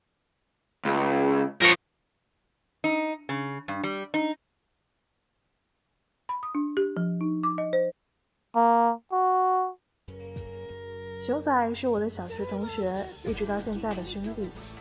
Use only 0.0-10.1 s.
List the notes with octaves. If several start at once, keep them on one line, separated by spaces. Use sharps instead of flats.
C#2
F3 A#4 C#5
D#4
C#3
G2
G3
D#4
B5
D#6
D4
G4
F3
D#4
D6
D#5
C5
A#3
F#4